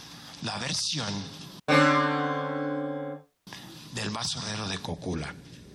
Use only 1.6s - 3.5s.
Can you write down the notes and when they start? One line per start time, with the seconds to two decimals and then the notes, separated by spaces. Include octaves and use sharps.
1.68 D3 C4 C#4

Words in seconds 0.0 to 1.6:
la versión